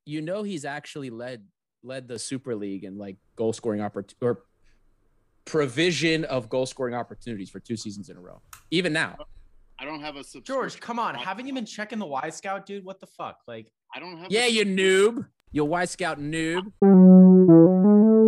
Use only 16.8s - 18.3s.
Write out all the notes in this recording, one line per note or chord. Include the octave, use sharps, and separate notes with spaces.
G3
F#3
E3
F#3
G#3
A3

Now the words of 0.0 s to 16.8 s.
You know, he's actually led led the Super League in like goal scoring opportunity or provision of goal scoring opportunities for two seasons in a row. Even now, I don't have a George, come on, haven't you been checking the Y Scout, dude? What the fuck? Like, I don't have. yeah, a- you noob, you Wyscout noob.